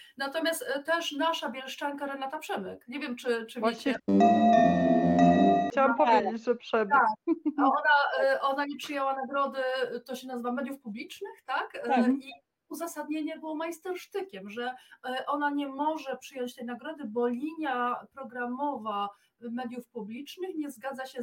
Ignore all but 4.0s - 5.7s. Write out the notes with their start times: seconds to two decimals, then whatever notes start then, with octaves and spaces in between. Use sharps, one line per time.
4.08 G2
4.20 A2 F5
4.53 E2 E5
4.64 F2
4.86 E2
5.02 F2
5.19 F2 F5
5.36 G2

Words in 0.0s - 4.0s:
Natomiast też nasza bielszczanka Renata Przemyk, nie wiem czy, czy Właśnie wiecie.